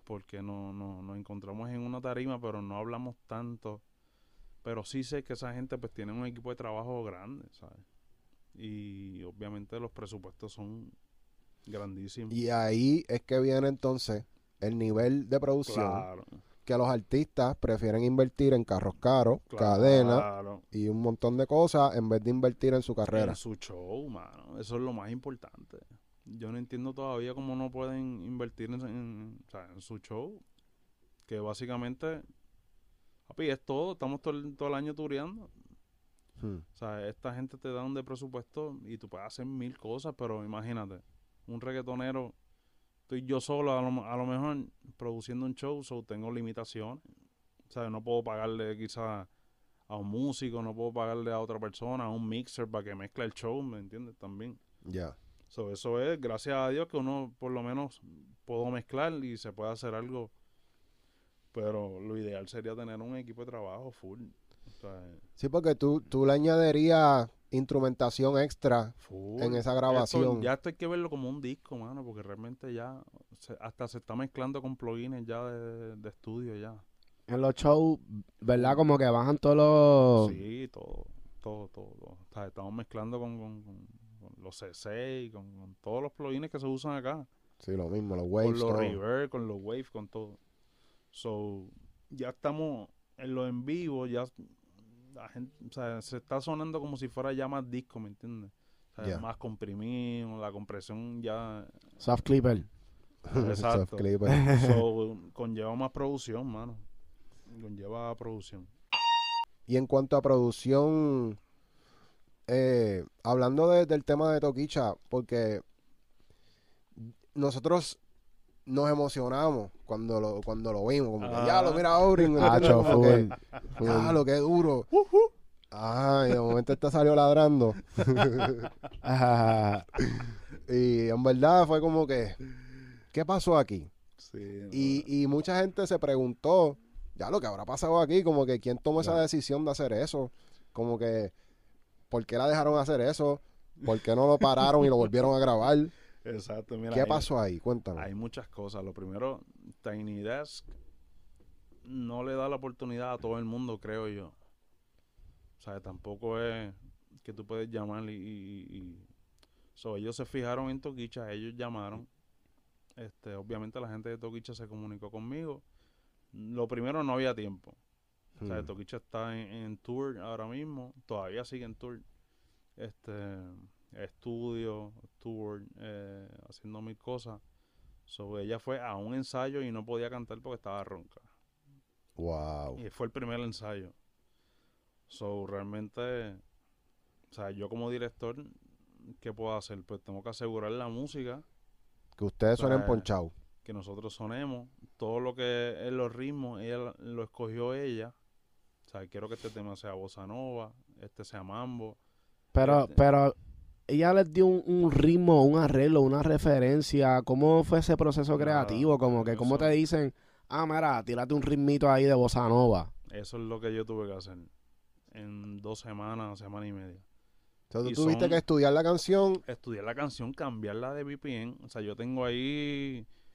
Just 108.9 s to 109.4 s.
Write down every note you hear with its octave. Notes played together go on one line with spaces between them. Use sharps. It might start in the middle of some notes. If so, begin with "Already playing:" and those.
A#5